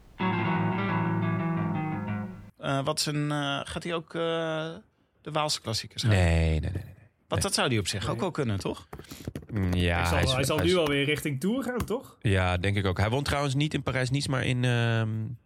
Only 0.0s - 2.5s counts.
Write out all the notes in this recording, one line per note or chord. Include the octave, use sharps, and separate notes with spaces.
A2 F#3
F3
A2
E3 F#3
A2
A2
G3
A2 E3 F#3
A2
E3
E3
G#2
D#3
G#2
G#2